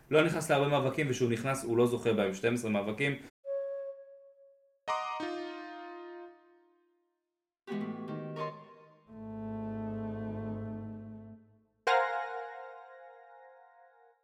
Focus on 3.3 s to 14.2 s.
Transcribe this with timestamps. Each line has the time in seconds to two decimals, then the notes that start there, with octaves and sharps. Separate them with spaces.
3.46 C#5
4.88 D#5 F#5 A#5 C6 D6 D#6
5.20 D#4 F4
7.67 E3 G#3 B3 F#4 G4
7.81 A2
8.08 D#3
8.36 A#4 C#5 D#5 A5 C6
9.11 G#1 A3
11.87 A#4 C5 F5 F#5 G#5 A#6